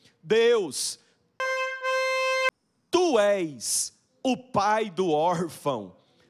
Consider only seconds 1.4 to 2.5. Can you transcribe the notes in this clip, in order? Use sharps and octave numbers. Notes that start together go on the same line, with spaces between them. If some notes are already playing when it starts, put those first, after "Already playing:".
Already playing: C5
C5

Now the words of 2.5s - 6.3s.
tu és o pai do órfão,